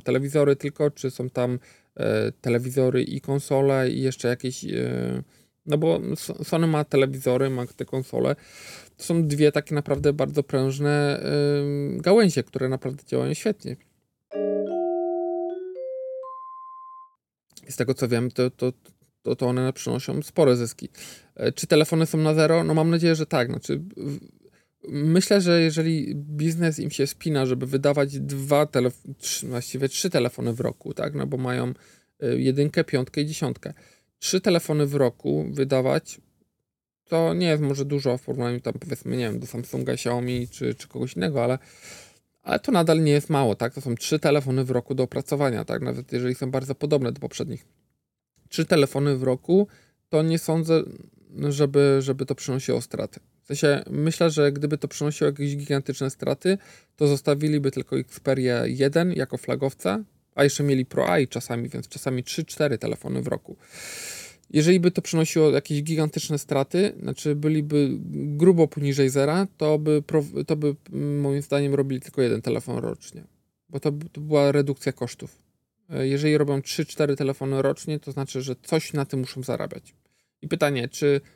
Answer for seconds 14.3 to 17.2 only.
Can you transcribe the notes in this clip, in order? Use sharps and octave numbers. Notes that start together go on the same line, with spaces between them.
G3 D4 G#4 A4 D5 D#5
F4 E5 F#5
F#4
C5
C6